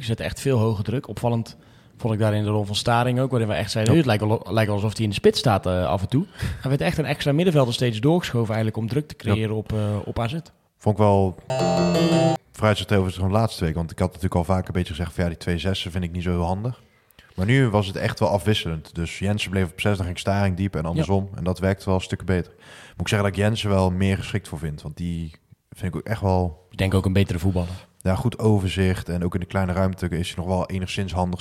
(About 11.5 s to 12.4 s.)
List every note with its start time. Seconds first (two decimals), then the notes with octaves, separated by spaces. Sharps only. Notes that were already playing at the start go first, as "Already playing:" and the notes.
Already playing: C3
11.59 F2
11.77 F2
11.95 E3
12.12 C3